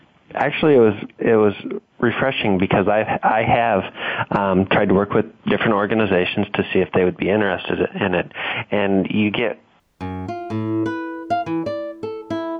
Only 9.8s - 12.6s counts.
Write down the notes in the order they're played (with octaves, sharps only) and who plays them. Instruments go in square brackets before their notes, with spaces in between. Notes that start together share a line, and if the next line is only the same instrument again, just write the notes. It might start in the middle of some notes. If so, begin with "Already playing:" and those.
[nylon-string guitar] F#2
F4
A2
B4
F5
E3
D5
A4
E4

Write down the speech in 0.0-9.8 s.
actually, it was it was refreshing because I I have um, tried to work with different organizations to see if they would be interested in it, and you get